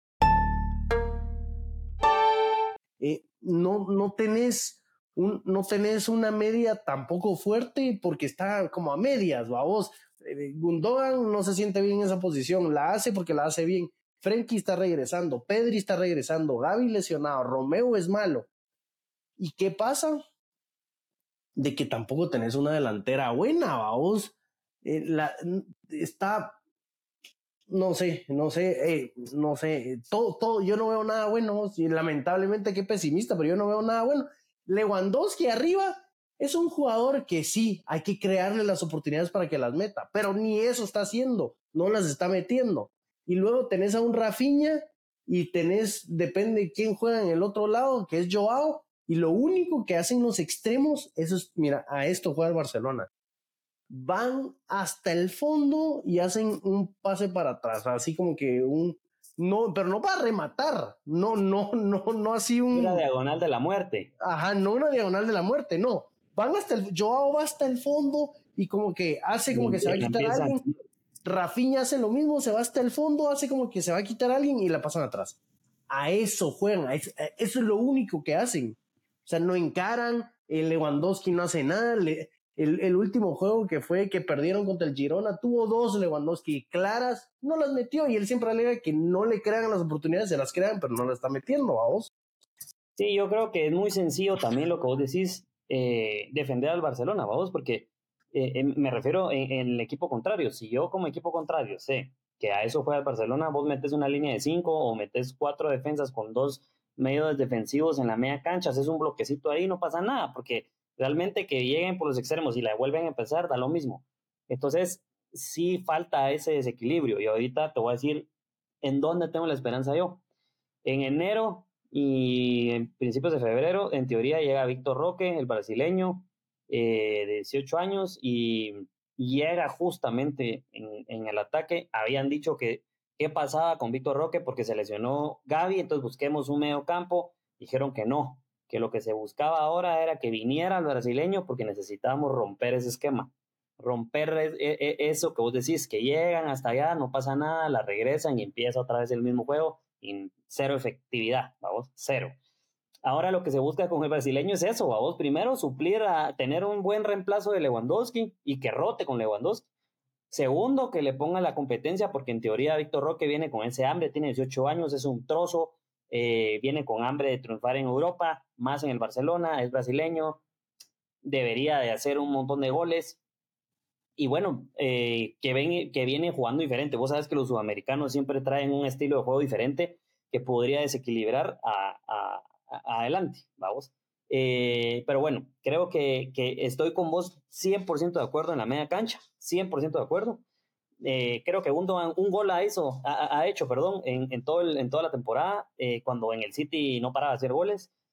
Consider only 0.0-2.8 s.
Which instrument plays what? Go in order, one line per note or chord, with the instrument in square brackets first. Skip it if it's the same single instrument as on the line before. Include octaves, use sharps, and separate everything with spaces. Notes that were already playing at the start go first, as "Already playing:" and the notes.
[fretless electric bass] D1 [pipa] A5
[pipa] A#3
[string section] A4 G5 [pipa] D5 [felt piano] A5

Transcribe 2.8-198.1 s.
Eh, no, no tenés un, no tenés una media tampoco fuerte porque está como a medias, vos. Eh, Gundogan no se siente bien en esa posición, la hace porque la hace bien. Frenkie está regresando, Pedri está regresando, Gaby lesionado, Romeo es malo. ¿Y qué pasa? de que tampoco tenés una delantera buena, vos. Eh, la, está, no sé, no sé, eh, no sé, todo, todo, yo no veo nada bueno, lamentablemente qué pesimista, pero yo no veo nada bueno. Lewandowski arriba es un jugador que sí, hay que crearle las oportunidades para que las meta, pero ni eso está haciendo, no las está metiendo. Y luego tenés a un Rafinha y tenés, depende quién juega en el otro lado, que es Joao, y lo único que hacen los extremos, eso es, mira, a esto juega el Barcelona. Van hasta el fondo y hacen un pase para atrás, así como que un, no, pero no para rematar, no, no, no, no así un... Una diagonal de la muerte. Ajá, no una diagonal de la muerte, no. Van hasta el, Joao va hasta el fondo y como que hace como que se va a quitar alguien. Rafinha hace lo mismo, se va hasta el fondo, hace como que se va a quitar alguien y la pasan atrás. A eso juegan, eso es lo único que hacen. O sea, no encaran, el Lewandowski no hace nada. El, último juego que fue que perdieron contra el Girona, tuvo dos Lewandowski claras, no las metió y él siempre alega que no le crean las oportunidades, se las crean, pero no las está metiendo a vos. Sí, yo creo que es muy sencillo también lo que vos decís, eh, defender al Barcelona, vos, porque eh, me refiero en, el equipo contrario. Si yo como equipo contrario sé que a eso juega el Barcelona, vos metes una línea de cinco o metes cuatro defensas con dos medios defensivos en la media cancha, haces un bloquecito ahí, no pasa nada, porque realmente que lleguen por los extremos y la vuelven a empezar, da lo mismo. Entonces, sí falta ese desequilibrio. Y ahorita te voy a decir en dónde tengo la esperanza yo. En enero y en principios de febrero, en teoría, llega Víctor Roque, el brasileño, eh, de 18 años, y llega justamente en, en, el ataque. Habían dicho que qué pasaba con Víctor Roque porque se lesionó Gaby, entonces busquemos un medio campo. Dijeron que no, que lo que se buscaba ahora era que viniera el brasileño porque necesitábamos romper ese esquema. Romper e, e, eso que vos decís, que llegan hasta allá, no pasa nada, la regresan y empieza otra vez el mismo juego, y cero efectividad, vamos, cero. Ahora lo que se busca con el brasileño es eso, vamos, primero suplir a tener un buen reemplazo de Lewandowski y que rote con Lewandowski. Segundo, que le ponga la competencia, porque en teoría Víctor Roque viene con ese hambre, tiene 18 años, es un trozo, eh, viene con hambre de triunfar en Europa, más en el Barcelona, es brasileño, debería de hacer un montón de goles. Y bueno, eh, que, ven, que viene jugando diferente. Vos sabes que los sudamericanos siempre traen un estilo de juego diferente que podría desequilibrar a, adelante, vamos. Eh, pero bueno, creo que, que, estoy con vos 100% de acuerdo en la media cancha, 100% de acuerdo. Eh, creo que un, un gol ha, hecho, ha, hecho perdón, en, en, todo en toda la temporada, eh, cuando en el City no paraba de hacer goles.